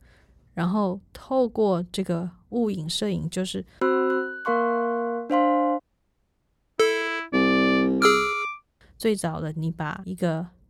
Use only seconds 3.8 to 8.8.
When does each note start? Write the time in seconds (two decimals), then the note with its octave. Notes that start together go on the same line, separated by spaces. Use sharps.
3.81 C4 F#4 C5 B5 E6 F#6
4.10 F#6
4.45 A#3 A#4 F5 C6 C#6 F#6
5.30 D4 C5 F5 C6
6.80 E4 A4
7.33 C2 D5
8.02 G#4 D6 E6 F6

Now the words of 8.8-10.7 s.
最早的你把一个